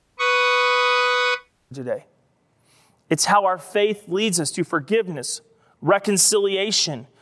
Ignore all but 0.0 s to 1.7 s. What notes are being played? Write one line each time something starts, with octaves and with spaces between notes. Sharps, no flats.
B4 C#6 D#6